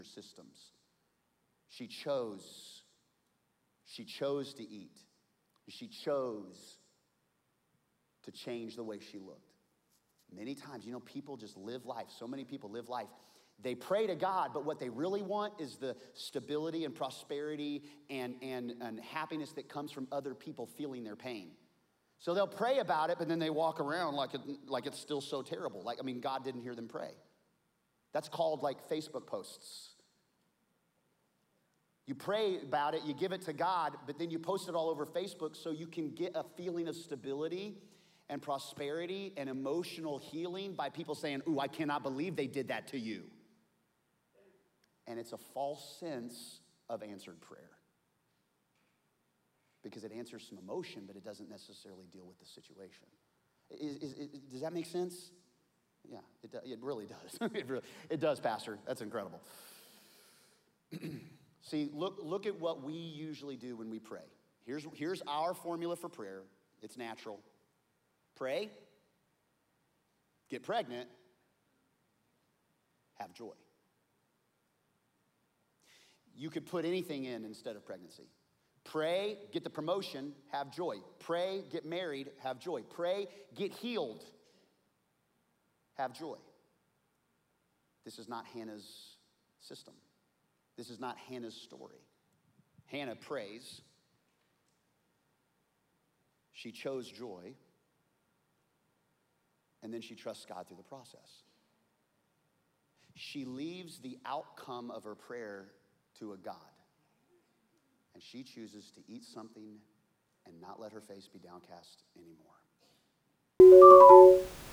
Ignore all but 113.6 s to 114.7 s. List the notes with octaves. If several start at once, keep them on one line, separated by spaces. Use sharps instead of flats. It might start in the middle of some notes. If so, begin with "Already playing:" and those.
Already playing: F#4
C#5
D6
C#5 C#6
B5
F#4 A5